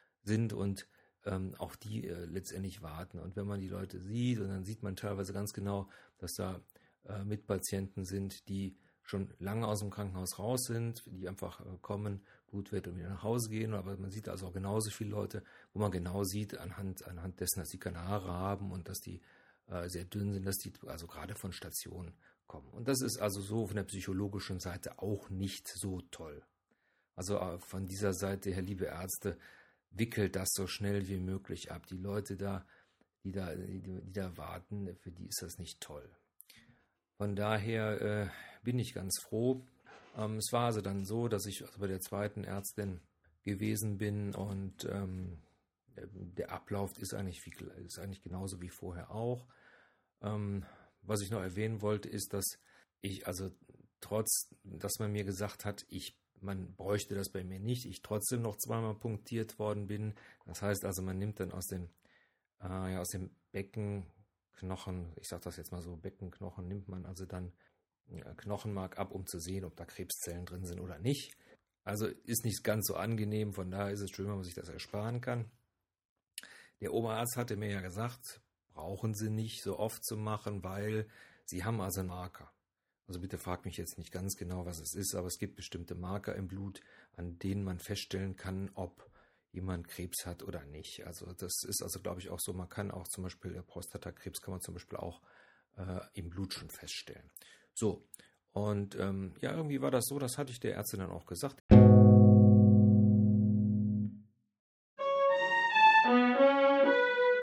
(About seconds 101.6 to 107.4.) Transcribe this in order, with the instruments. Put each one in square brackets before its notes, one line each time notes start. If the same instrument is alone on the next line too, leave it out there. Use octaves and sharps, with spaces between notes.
[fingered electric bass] G#2 B2
[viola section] C#5
A#5
A5
B3
C#4
B4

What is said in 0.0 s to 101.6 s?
sind und ähm, auch die äh, letztendlich warten. Und wenn man die Leute sieht, und dann sieht man teilweise ganz genau, dass da äh, Mitpatienten sind, die schon lange aus dem Krankenhaus raus sind, die einfach äh, kommen, gut wird und wieder nach Hause gehen. Aber man sieht also auch genauso viele Leute, wo man genau sieht, anhand, anhand dessen, dass sie keine Haare haben und dass die äh, sehr dünn sind, dass die also gerade von Stationen kommen. Und das ist also so von der psychologischen Seite auch nicht so toll. Also äh, von dieser Seite her, liebe Ärzte, wickelt das so schnell wie möglich ab. Die Leute da, die da, die, die da warten, für die ist das nicht toll. Von daher äh, bin ich ganz froh. Ähm, es war also dann so, dass ich also bei der zweiten Ärztin gewesen bin und ähm, der Ablauf ist eigentlich, wie, ist eigentlich genauso wie vorher auch. Ähm, was ich noch erwähnen wollte, ist, dass ich also trotz, dass man mir gesagt hat, ich man bräuchte das bei mir nicht, ich trotzdem noch zweimal punktiert worden bin. Das heißt also, man nimmt dann aus dem, äh, ja, aus dem Becken Knochen, ich sage das jetzt mal so, Beckenknochen nimmt man also dann Knochenmark ab, um zu sehen, ob da Krebszellen drin sind oder nicht. Also ist nicht ganz so angenehm, von daher ist es schön, wenn man sich das ersparen kann. Der Oberarzt hatte mir ja gesagt, brauchen Sie nicht so oft zu machen, weil Sie haben also einen Marker. Also bitte fragt mich jetzt nicht ganz genau, was es ist, aber es gibt bestimmte Marker im Blut, an denen man feststellen kann, ob jemand Krebs hat oder nicht. Also das ist also, glaube ich, auch so, man kann auch zum Beispiel Prostatakrebs kann man zum Beispiel auch äh, im Blut schon feststellen. So, und ähm, ja, irgendwie war das so, das hatte ich der Ärztin dann auch gesagt,